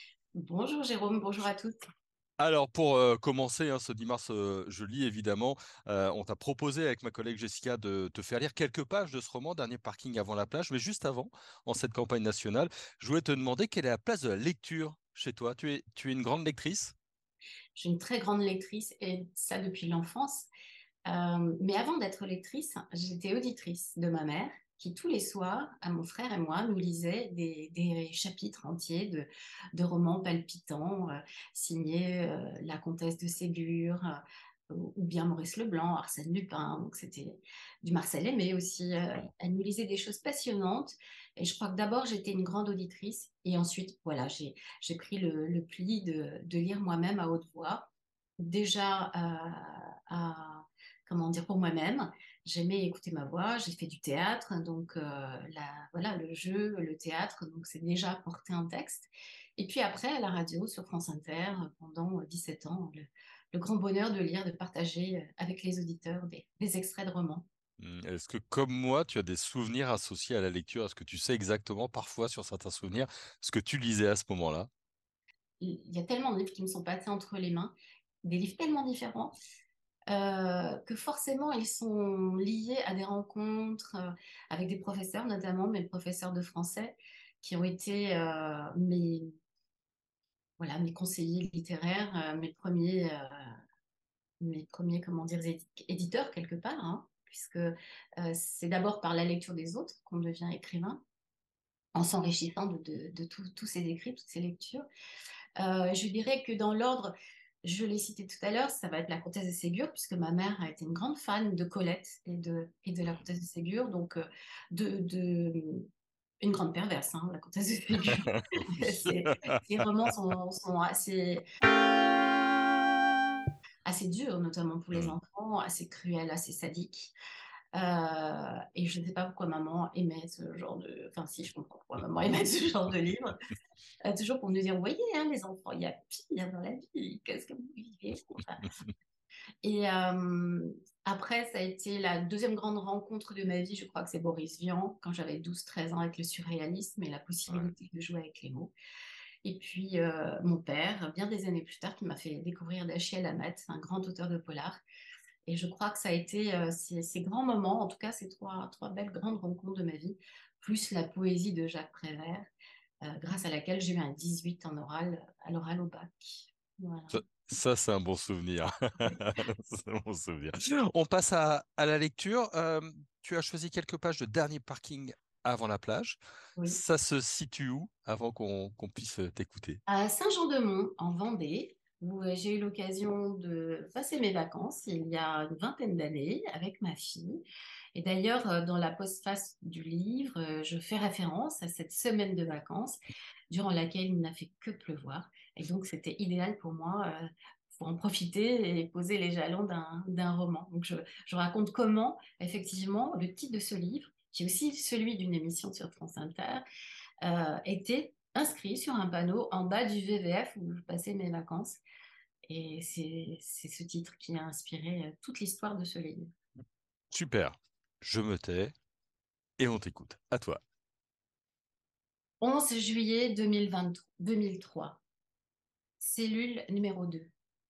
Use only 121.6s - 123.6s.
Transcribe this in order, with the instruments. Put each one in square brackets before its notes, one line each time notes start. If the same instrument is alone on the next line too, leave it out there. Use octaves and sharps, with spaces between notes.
[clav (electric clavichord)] A3 G4 A#4 [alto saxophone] C#4 [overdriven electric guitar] F4 [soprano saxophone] G5